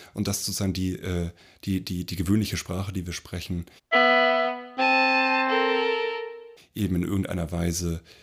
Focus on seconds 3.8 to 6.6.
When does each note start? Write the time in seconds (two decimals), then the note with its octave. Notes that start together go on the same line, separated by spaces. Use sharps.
3.92 B3 E5
4.78 C4 A5 D#7
5.49 A4 A#4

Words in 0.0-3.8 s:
und dass sozusagen die, äh, die, die, die gewöhnliche Sprache, die wir sprechen,